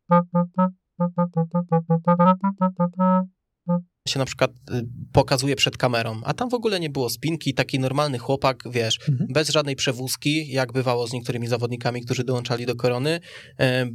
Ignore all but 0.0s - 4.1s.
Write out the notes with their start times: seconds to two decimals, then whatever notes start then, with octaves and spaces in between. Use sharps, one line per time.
0.11 F3
0.34 F3
0.58 F#3
1.00 F3
1.18 F3
1.36 E3
1.54 F3
1.71 E3
1.89 E3
2.07 F3
2.19 F3
2.25 F#3
2.43 G3
2.61 F#3
2.79 F3
2.97 F#3
3.68 F3